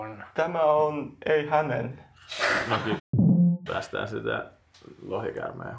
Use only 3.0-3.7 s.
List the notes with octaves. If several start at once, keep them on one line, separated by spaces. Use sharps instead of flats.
A2
F3
C#3
F3